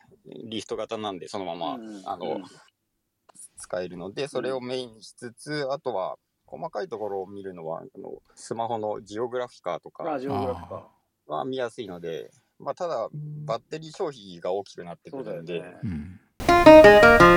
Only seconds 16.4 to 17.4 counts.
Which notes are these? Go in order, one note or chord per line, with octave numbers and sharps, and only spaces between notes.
F4
D#4
G#3
A#3
F3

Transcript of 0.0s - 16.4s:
リスト型なんで、そのまま、うんあの、うん使えるので、それをメインにしつつ、あとは、細かいところを見るのは、あの、スマホのジオグラフィカーとあ、かジオグラフィカは見やすいので、まあ、ただ、バッテリー消費が大きくなってくるんで、ね。うん。